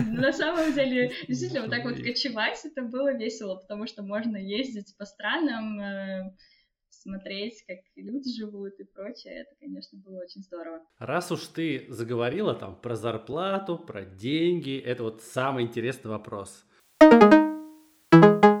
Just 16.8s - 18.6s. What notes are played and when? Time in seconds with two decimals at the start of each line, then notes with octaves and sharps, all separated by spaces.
17.01 D#4 D#5
17.11 A#3 A#4
17.21 G#3 G#4
17.31 D#4
18.12 E3 E4
18.22 G#3 G#4
18.43 G#3 G#4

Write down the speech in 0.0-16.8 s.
На самом деле, действительно, вот так вот кочевать, это было весело, потому что можно ездить по странам, э, смотреть, как люди живут и прочее. Это, конечно, было очень здорово. Раз уж ты заговорила там про зарплату, про деньги, это вот самый интересный вопрос.